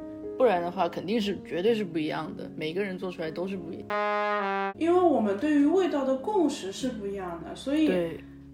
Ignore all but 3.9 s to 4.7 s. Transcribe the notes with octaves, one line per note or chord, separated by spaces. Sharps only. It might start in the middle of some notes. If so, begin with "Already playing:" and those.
Already playing: G#3
G3